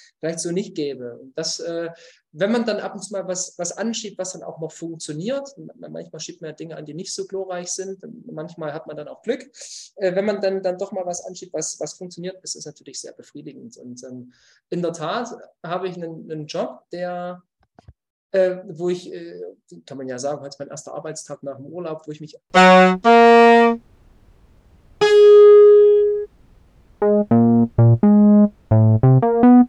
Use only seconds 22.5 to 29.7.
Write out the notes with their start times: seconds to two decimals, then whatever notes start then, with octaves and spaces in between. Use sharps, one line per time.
22.55 F#3
23.05 A#3
25.01 G#4
27.02 G#3
27.31 A#2
27.78 A#2
28.03 G#3
28.71 A2
29.03 C3
29.22 A#3
29.43 B3